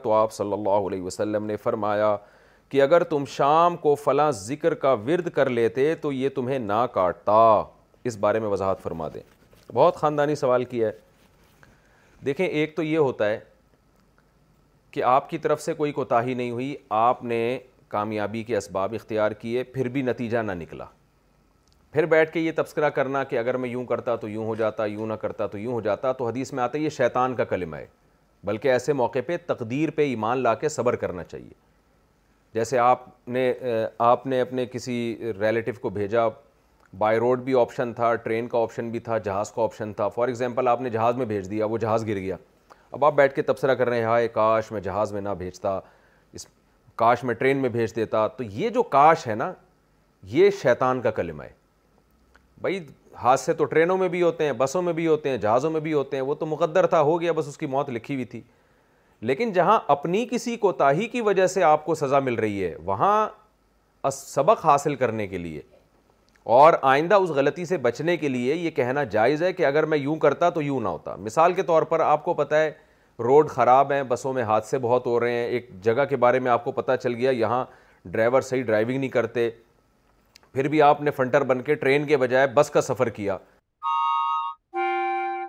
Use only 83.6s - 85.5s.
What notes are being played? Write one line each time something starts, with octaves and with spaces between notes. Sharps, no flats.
A#5 C#6 D#6
F4 G5